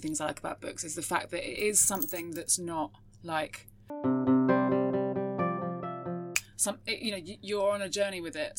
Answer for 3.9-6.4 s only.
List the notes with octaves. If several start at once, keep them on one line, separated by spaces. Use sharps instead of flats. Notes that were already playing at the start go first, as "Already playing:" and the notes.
Already playing: D4
C3
C3
G3 C5
G3
G3
G3
F3 D5
F3
F3 E5
F3